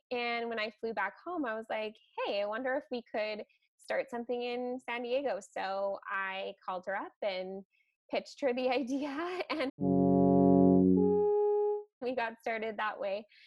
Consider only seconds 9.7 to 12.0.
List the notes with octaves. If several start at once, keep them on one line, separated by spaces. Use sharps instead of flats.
F#2 C#3
G#4